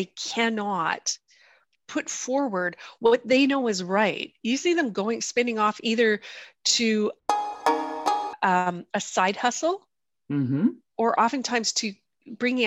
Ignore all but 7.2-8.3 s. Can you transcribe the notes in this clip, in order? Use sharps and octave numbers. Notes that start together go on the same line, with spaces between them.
G#4
C#4 D#4 A#4
G4 G#4